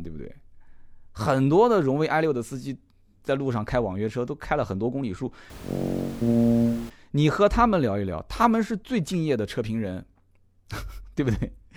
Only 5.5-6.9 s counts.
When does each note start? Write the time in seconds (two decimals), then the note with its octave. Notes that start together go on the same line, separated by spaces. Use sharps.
5.64 F#1
6.21 A#2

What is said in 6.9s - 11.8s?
你和他们聊一聊，他们是最敬业的车评人，对不对？